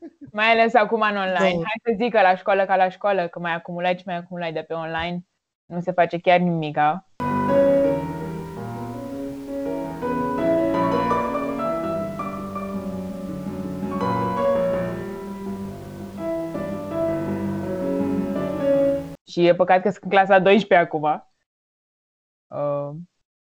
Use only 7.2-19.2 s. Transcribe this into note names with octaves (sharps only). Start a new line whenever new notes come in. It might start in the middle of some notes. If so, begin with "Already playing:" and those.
Already playing: G1 B3 B4
G3
E2 C#4 C#5
E2
D3 A#4
E2
G3 A#4
G3
A#2
B3
C#4
C#3
C#3
C#4
E3 A#4
E2
C#3 B3 B4
C#3
A#1 E4 E5
C#4
A#1 B5
C#6
A#3 B4 B5
A#3 D5 D6
C#3
D5 D6
A#3
E5 E6
E3
G2 E5 E6
D3
G2 D5 D6
G2
G3 D5 D6
F#2
F#2
F#2
D3
F#2
D3
F#2
C#6
A#2 B4 B5
A#3
A#3 C#5 C#6
A#1
A#1
G3
G3
G3
G2
G1
G1
G2
E3 E4 E5
E3
G2 D4 D5
G2
G1 E4 E5
G1
G2
G1
F#3
C#3
F#2
F#2
D3 D4 D5
D3
C#4 C#5
E2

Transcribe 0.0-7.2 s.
Mai ales acum în online. No. Hai să zic că la școală ca la școală, că mai acumulai și mai acumulai de pe online. Nu se face chiar nimica.